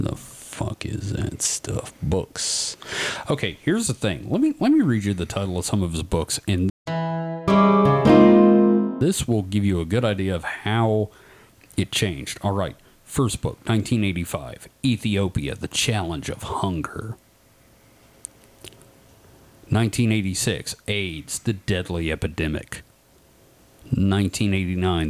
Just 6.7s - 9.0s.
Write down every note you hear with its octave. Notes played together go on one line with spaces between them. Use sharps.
E3
G3 G#3 C#4 E4 D6
C#3
G#3 A#3 C4 D#4 F4